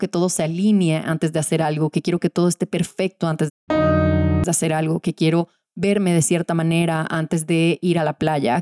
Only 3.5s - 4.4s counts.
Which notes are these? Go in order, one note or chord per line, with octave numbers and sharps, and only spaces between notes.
F2 D3 F#3 D#4